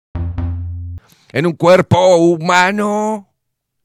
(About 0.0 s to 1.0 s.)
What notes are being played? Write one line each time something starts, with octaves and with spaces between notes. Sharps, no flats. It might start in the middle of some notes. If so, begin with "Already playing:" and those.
F2
F2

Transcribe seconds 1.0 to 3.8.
en un cuerpo humano.